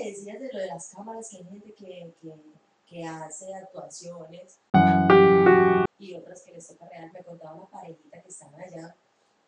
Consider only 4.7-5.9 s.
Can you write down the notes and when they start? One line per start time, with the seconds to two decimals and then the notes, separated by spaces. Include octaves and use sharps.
4.74 F#2 E3 F#5
5.10 G4
5.46 F#4